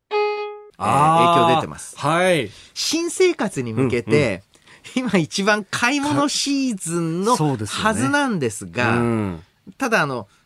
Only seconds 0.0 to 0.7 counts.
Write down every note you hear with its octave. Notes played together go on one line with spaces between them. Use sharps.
G#4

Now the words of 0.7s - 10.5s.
えー、影響出てます。はい。新生活に向けて、うんうん、今一番買い物シーズンのはずなんですが、ねうん、ただあの、